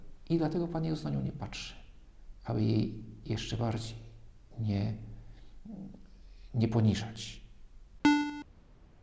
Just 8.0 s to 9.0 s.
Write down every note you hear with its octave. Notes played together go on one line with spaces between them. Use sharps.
D4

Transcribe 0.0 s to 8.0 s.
I dlatego Pan Jezus na nią nie patrzy, aby jej jeszcze bardziej nie, nie poniżać.